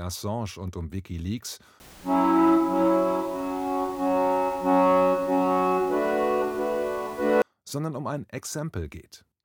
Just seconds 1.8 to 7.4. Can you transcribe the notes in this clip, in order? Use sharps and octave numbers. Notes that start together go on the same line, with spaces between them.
F#3 C#4 E4
F#3 C#4 E4
F#3 C#4 F#4
F#3 C#4 F#4
F#3 C#4 F#4
F#3 C#4 F#4
A3 D4 F#4 B4
A3 D4 F#4 B4
A3 D4 F#4 B4